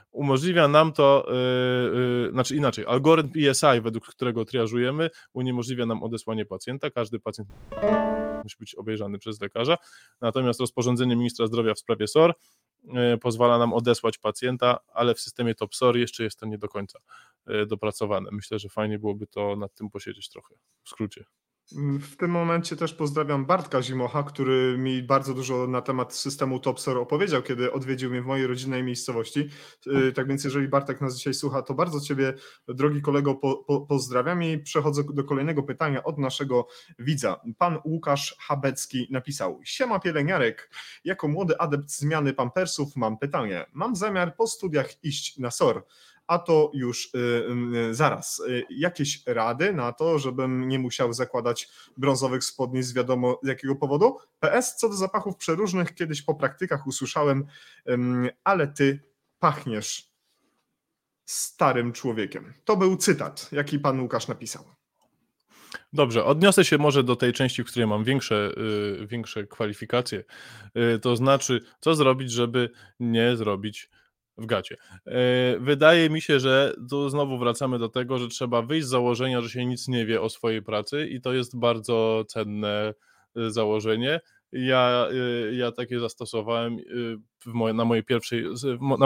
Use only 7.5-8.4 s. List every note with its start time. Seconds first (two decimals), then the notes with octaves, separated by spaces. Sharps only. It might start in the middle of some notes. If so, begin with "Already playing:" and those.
7.72 C#5
7.77 E4
7.82 G#3
7.87 A3
7.92 D4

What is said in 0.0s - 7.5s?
umożliwia nam to, yy, yy, znaczy inaczej, algorytm ESI, według którego triażujemy, uniemożliwia nam odesłanie pacjenta, każdy pacjent